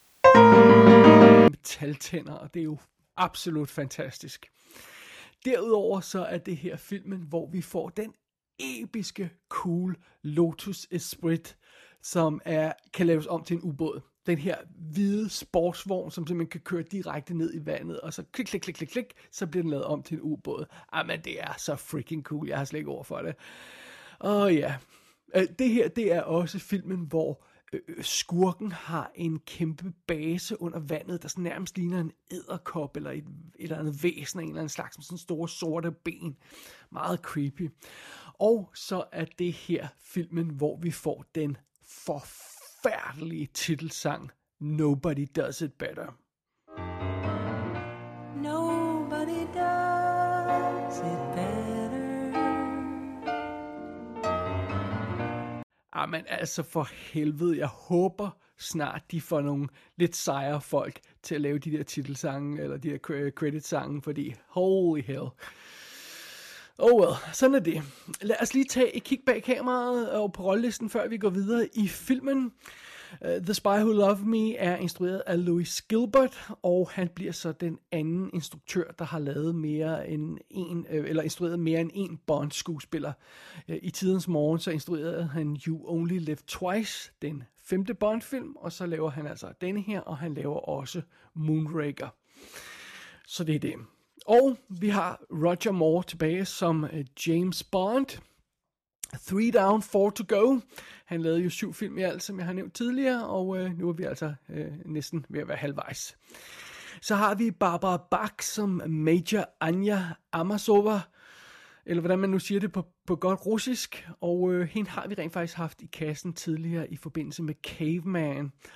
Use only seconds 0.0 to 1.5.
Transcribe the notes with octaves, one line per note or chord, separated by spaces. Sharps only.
C5
A2 A#4
G3 A#3
A2
G3 A#3
A2 D#4
G3 A#3